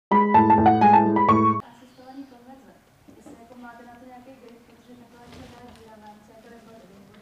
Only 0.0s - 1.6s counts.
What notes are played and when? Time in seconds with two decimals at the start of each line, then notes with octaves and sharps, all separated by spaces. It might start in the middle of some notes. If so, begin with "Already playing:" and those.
0.11 G#3 B5
0.34 A2 A5
0.50 A5
0.58 A2
0.66 F#5
0.81 G#3 G#5
0.93 A5
1.05 G#3
1.16 B5
1.28 A2 C#6